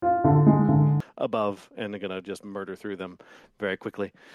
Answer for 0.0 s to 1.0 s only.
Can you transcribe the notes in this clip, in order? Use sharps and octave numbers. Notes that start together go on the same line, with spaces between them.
F4
D3
G#3
D3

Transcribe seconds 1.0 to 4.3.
above and I'm gonna just murder through them very quickly.